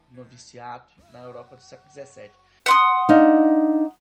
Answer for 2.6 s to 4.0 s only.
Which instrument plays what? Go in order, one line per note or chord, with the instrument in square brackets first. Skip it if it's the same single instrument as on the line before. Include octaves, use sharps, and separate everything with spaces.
[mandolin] F#5 C6 D#6
[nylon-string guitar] D4 D#4 F5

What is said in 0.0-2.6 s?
noviciato na Europa do século XVII.